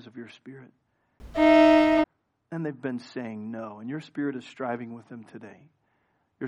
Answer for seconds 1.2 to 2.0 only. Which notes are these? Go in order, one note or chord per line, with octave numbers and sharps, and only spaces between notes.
D#4 E5